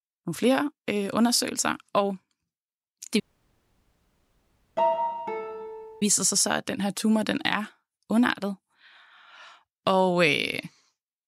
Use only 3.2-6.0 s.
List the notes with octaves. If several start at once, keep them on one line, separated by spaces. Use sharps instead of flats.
E5 A#5
A4